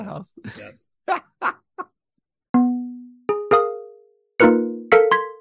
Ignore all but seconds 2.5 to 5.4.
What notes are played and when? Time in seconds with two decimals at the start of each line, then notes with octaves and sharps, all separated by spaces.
2.54 B3
3.29 G#4
3.51 G#4 A#4 F5 D#6
4.40 A#3 D#4 F4 A#4 B4 C#7
4.92 A4 A#4 F5 E6 B6 C#7
5.11 C6 G#6 B6